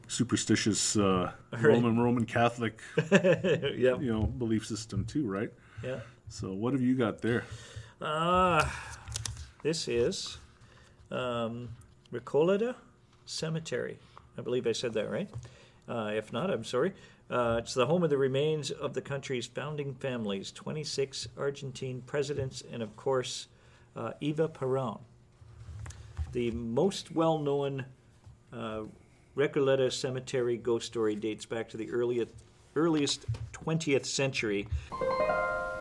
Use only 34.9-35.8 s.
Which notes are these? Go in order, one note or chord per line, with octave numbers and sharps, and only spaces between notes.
C6
C5
C6
D#5
F5